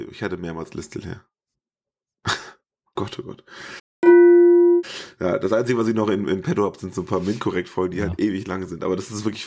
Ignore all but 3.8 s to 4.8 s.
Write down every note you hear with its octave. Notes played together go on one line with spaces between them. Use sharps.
F4